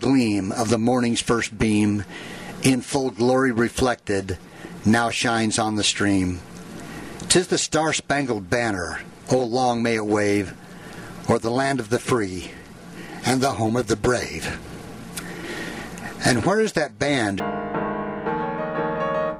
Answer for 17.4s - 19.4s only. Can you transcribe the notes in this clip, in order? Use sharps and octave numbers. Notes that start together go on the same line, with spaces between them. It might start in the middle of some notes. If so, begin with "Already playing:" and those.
Already playing: G1 G2 D#3 G#3 F5
G1 G2 D#3 G#3
F1 D#2 D#3
C#5
D#5
F1 D#2 D#3 C#5
D#5
C#5
D#5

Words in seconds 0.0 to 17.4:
gleam of the morning's first beam, in full glory reflected, now shines on the stream. Tis the star-spangled banner, oh long may it wave, o'er the land of the free and the home of the brave. And where is that band